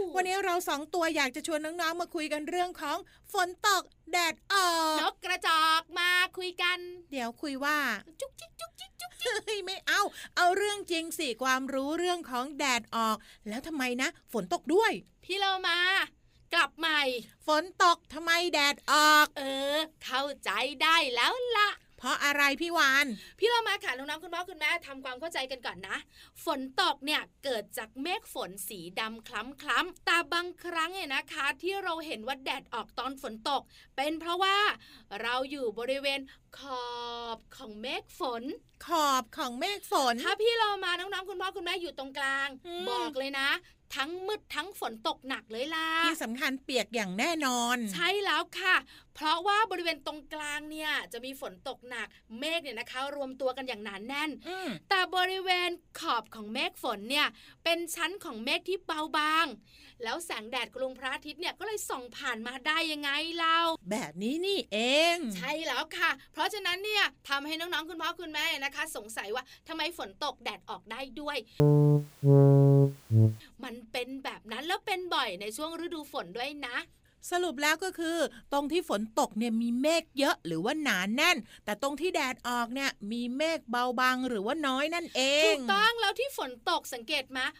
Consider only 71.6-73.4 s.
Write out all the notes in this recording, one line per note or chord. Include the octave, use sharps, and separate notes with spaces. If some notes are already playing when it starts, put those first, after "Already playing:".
Already playing: D3
C#3
A2